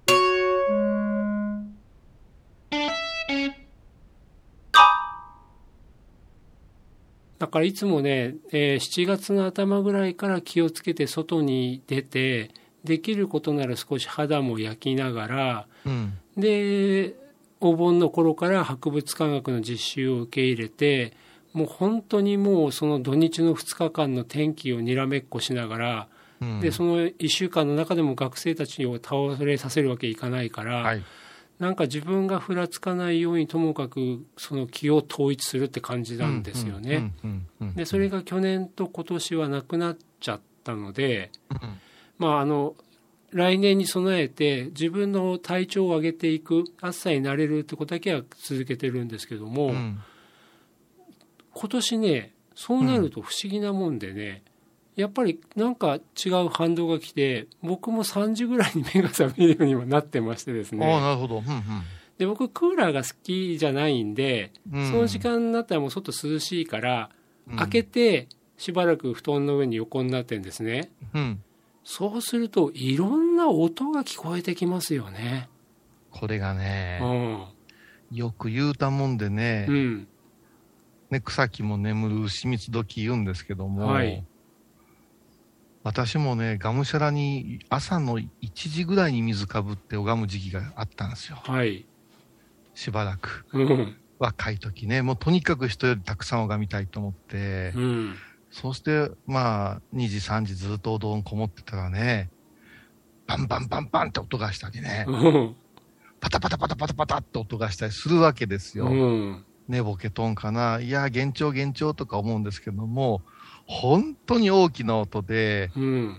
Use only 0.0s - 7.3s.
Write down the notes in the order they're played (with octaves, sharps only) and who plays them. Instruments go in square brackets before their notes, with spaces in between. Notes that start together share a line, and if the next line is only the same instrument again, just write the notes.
[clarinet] F#4 [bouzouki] C#5
[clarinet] G#3
[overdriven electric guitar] D4
E5
C#4
[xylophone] G#5 A#5 B5 D6 D#6 G6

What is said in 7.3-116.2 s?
だからいつもね、えー7月の頭ぐらいから気をつけて外に出て、できることなら少し肌も焼きながら、うん。で、お盆の頃から博物館学の実習を受け入れて、もう本当にもうその土日の2日間の天気をにらめっこしながら、うん。で、その1週間の中でも学生たちを倒れさせるわけいかないから、はい。なんか自分がふらつかないようにともかくその気を統一するって感じなんですよね。うん。うん。うん。で、それが去年と今年はなくなっちゃったので、うんまああの、来年に備えて自分の体調を上げていく、暑さになれるってことだけは続けてるんですけども、うん。今年ね、そうなると不思議なもんでね、やっぱりなんか違う反動が来て、僕も3時ぐらいに目が覚めるようにはなってましてですああ、ね。なるほど。うんうん。で、僕クーラーが好きじゃないんで、うんその時間になったらもう外涼しいから、うん開けてしばらく布団の上に横になってるんですね。うん。そうするといろんな音が聞こえてきますよね。これがうね、ん。よく言うたもんでねう、ん。ね、草木も眠る牛蜜時言うんですけども、はい 私もね、がむしゃらに朝の1時ぐらいに水かぶって拝む時期があったんですよ。はい。しばらく。うん。若い時ね、もうとにかく人よりたくさん拝みたいと思って、うん。そうして、まあ、2時、3時ずっとお堂にこもってたらね、バンバンバンバンって音がしたりね、うん。パタパタパタパタパタって音がしたりするわけですよ。うん。寝ぼけとんかな、いや、幻聴幻聴とか思うんですけども、本当に大きな音で、うん。